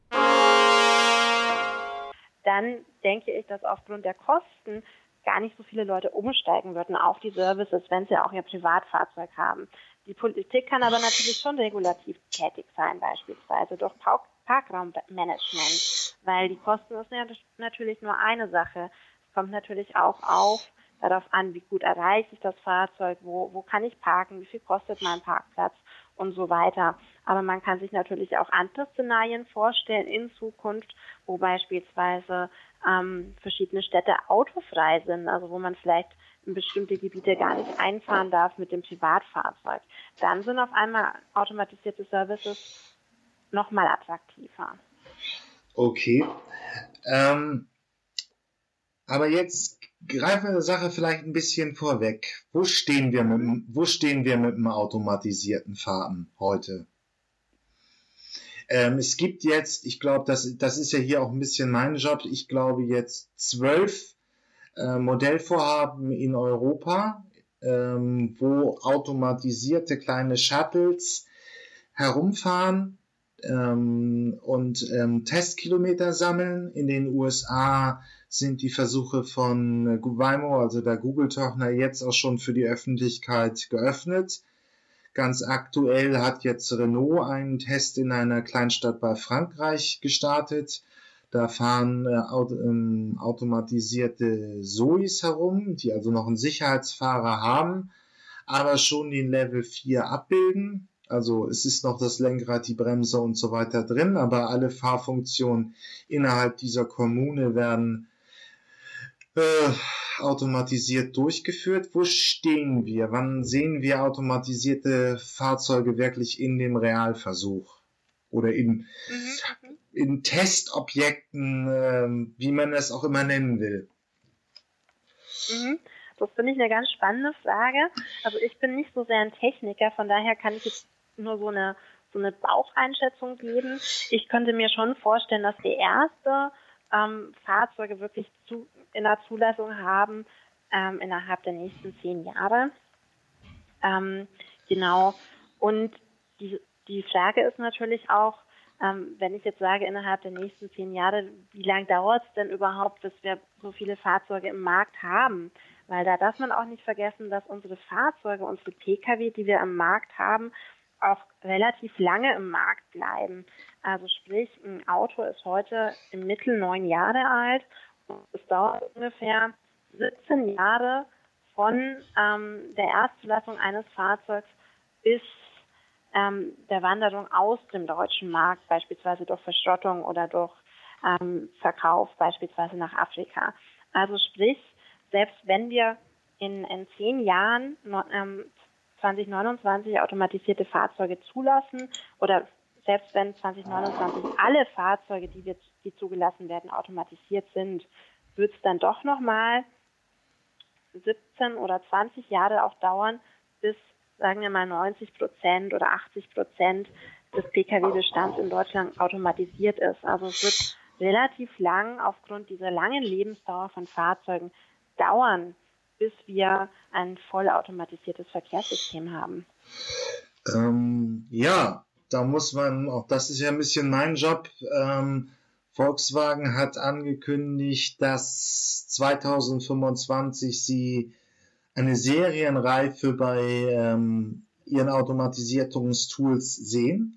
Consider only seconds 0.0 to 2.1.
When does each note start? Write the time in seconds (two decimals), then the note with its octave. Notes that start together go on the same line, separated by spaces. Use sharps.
0.14 A#3 C#4 G#4 C5
1.50 F5